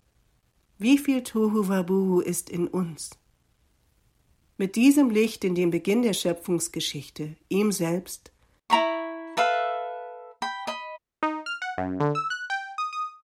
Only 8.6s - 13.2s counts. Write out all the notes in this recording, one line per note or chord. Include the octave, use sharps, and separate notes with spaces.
E4 A#5 B5 C#6
A4 B4 E5 F5
G5 B5
D#5 B5
D#4
F6
F#5
F#2
D3
E6
F#6
G5
D#6
D#6